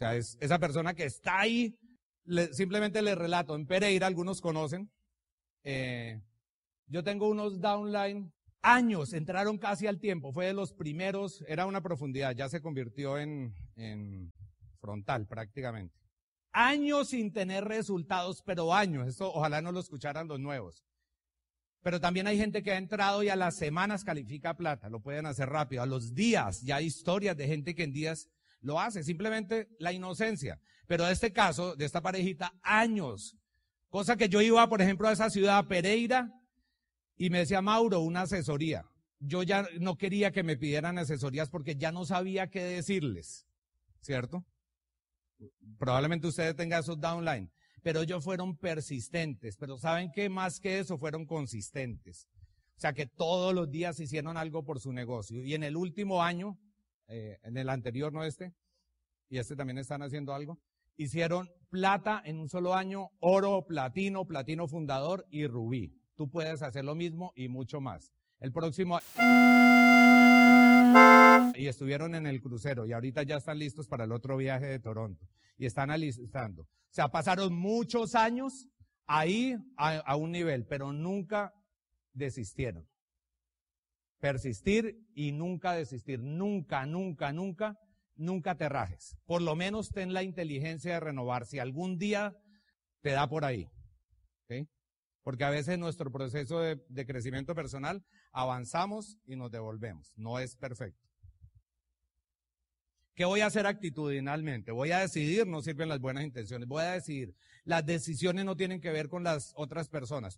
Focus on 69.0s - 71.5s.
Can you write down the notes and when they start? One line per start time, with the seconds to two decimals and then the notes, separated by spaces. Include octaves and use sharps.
69.19 B3 F5
70.95 A4 C5 F5